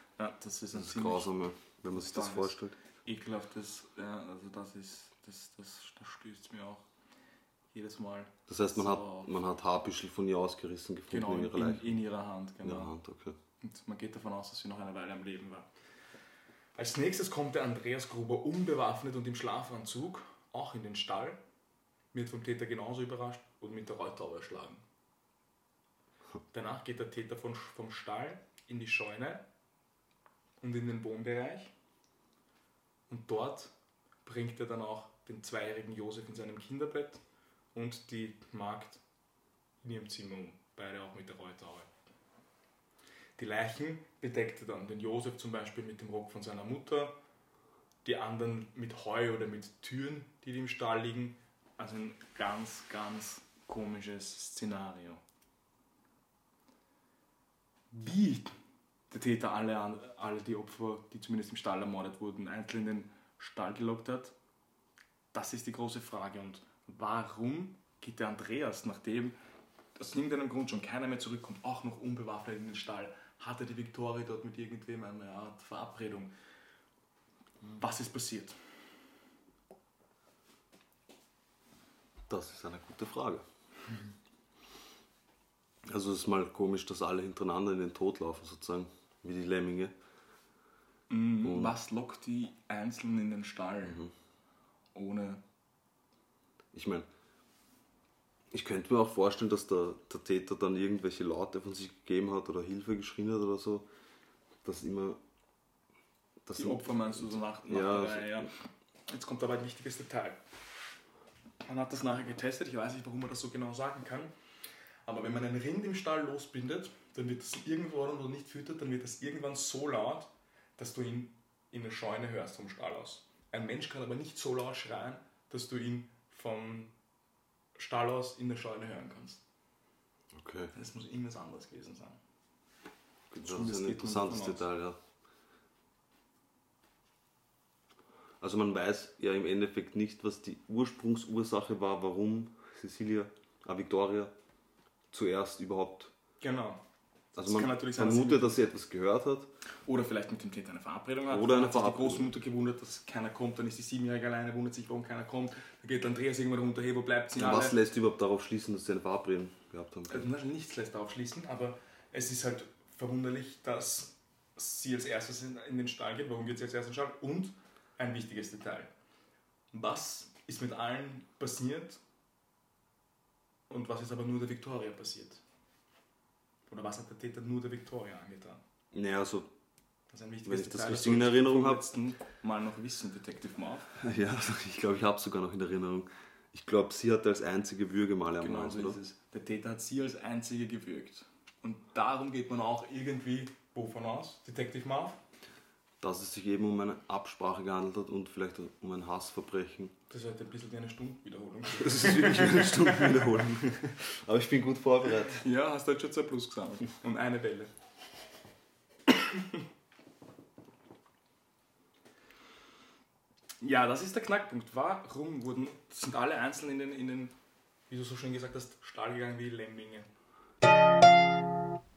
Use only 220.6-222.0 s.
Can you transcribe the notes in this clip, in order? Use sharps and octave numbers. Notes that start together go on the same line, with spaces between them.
C#3 F3 D#5
F5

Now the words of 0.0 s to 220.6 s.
Ja, das ist ein Das ist grausam, wenn man sich das vorstellt. Ekelhaftes, ja, also das ist, das, das, das stößt mir auch jedes Mal. Das heißt, man so hat, auf. man hat Haarbüschel von ihr ausgerissen gefunden genau in in, ihrer Leiche. in ihrer Hand, In genau. der Hand, okay. Und man geht davon aus, dass sie noch eine Weile am Leben war. Als nächstes kommt der Andreas Gruber unbewaffnet und im Schlafanzug, auch in den Stall, wird vom Täter genauso überrascht und mit der Reutau erschlagen. Danach geht der Täter von, vom Stall in die Scheune und in den Wohnbereich und dort bringt er dann auch den zweijährigen Josef in seinem Kinderbett und die Magd in ihrem Zimmer um, beide auch mit der Reutau. Die Leichen bedeckte dann den Josef zum Beispiel mit dem Rock von seiner Mutter, die anderen mit Heu oder mit Türen, die im Stall liegen. Also ein ganz, ganz komisches Szenario. Wie der Täter alle, alle die Opfer, die zumindest im Stall ermordet wurden, einzeln in den Stall gelockt hat, das ist die große Frage. Und warum geht der Andreas, nachdem aus irgendeinem Grund schon keiner mehr zurückkommt, auch noch unbewaffnet in den Stall, hatte die Viktoria dort mit irgendwem eine Art Verabredung? Was ist passiert? Das ist eine gute Frage. Also es ist mal komisch, dass alle hintereinander in den Tod laufen, sozusagen, wie die Lemminge. Was lockt die Einzelnen in den Stall? Ohne. Ich meine, ich könnte mir auch vorstellen, dass der, der Täter dann irgendwelche Laute von sich gegeben hat oder Hilfe geschrien hat oder so. Dass immer. Dass Die Opfer meinst du so nach, nach Ja, der Reihe, ja. Jetzt kommt aber ein wichtiges Detail. Man hat das nachher getestet, ich weiß nicht, warum man das so genau sagen kann. Aber wenn man einen Rind im Stall losbindet, dann wird das irgendwann oder nicht füttert, dann wird das irgendwann so laut, dass du ihn in der Scheune hörst vom Stall aus. Ein Mensch kann aber nicht so laut schreien, dass du ihn vom Stall aus in der Scheune hören kannst. Okay, Das muss irgendwas anderes gewesen sein. das ist ein interessantes. Detail, ja. Also man weiß ja im Endeffekt nicht, was die Ursprungsursache war, warum Cecilia, äh, Victoria zuerst überhaupt. Genau. Also Es man kann natürlich sein, dass sie vermutet, dass sie etwas gehört hat. Oder vielleicht mit dem Täter eine Verabredung hat. Oder eine hat sich die Verabredung. Großmutter gewundert, dass keiner kommt. Dann ist die Siebenjährige alleine, wundert sich, warum keiner kommt. Dann geht Andreas irgendwann runter, hey, wo bleibt sie? Was lässt überhaupt darauf schließen, dass sie eine Verabredung gehabt haben? also nichts lässt darauf schließen, aber es ist halt verwunderlich, dass sie als erstes in, in den Stall geht. Warum geht sie als erstes in den Stall? Und ein wichtiges Detail. Was ist mit allen passiert und was ist aber nur der Victoria passiert? Oder was hat der Täter nur der Victoria angetan? Naja, also, Das ist ein wichtiges Wenn ich das Detail, richtig solltest in Erinnerung vom hab. letzten Mal noch wissen, Detective Marv. ja, ich glaube, ich habe sogar noch in Erinnerung. Ich glaube, sie hatte als einzige Würgemale Genau ermordet, so ist oder? es. Der Täter hat sie als einzige gewürgt. Und darum geht man auch irgendwie wovon aus? Detective Marv? Dass es sich eben um eine Absprache gehandelt hat und vielleicht um ein Hassverbrechen. Das ist halt ein bisschen wie eine Stundenwiederholung. Das ist wirklich eine Stunde wiederholen. Aber ich bin gut vorbereitet. ja, hast du halt schon zwei Plus gesammelt. Und eine Welle. Ja, das ist der Knackpunkt. Warum wurden, sind alle einzeln in den, in den, wie du so schön gesagt hast, Stall gegangen wie Lemminge?